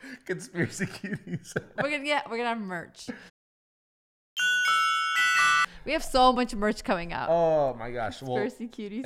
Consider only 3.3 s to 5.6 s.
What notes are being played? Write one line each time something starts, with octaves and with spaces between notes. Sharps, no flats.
F#6 F7 G7
E6 C#7
F#6 B6 E7 G7
D6 F#6 A#6 B6 E7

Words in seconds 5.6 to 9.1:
We have so much merch coming out. oh my gosh. Well, Conspiracy cuties.